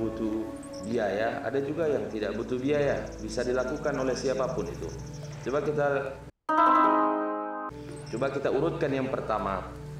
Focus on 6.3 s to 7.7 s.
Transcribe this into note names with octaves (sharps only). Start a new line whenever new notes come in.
D#4
E4
C4
D#4
G#3